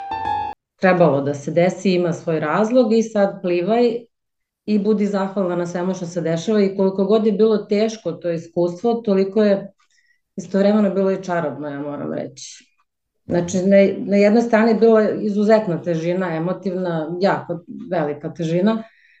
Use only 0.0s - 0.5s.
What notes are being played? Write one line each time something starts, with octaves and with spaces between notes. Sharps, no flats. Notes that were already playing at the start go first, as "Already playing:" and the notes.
Already playing: G5
A5
G#5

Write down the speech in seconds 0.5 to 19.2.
trebalo da se desi, ima svoj razlog i sad plivaj i budi zahvalna na svemu što se dešava i koliko god je bilo teško to iskustvo, toliko je istovremeno bilo i čarobno, ja moram reći. Znači, na, na jednoj strani je bila izuzetna težina, emotivna, jako velika težina.